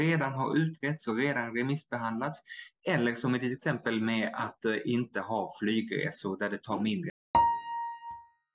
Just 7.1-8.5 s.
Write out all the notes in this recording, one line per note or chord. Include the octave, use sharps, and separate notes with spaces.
A#5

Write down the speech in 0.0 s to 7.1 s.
redan har utretts och redan remissbehandlats. Eller som i ditt exempel med att eh, inte ha flygresor där det tar mindre